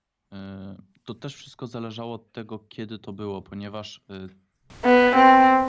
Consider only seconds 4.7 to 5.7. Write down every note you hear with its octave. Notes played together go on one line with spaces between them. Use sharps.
B3
C4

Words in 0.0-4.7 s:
Y, To też wszystko zależało od tego, kiedy to było, ponieważ